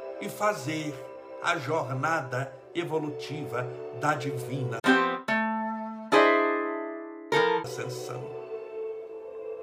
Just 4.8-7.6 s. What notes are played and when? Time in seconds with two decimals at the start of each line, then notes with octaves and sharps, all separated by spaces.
4.84 F3 B3 C4 D#4 G4
5.28 A3
6.12 D4 E4 G#4 C5 D#5 E5
7.32 E3 F3 A4 A#4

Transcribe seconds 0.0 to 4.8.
e fazer a jornada evolutiva da divina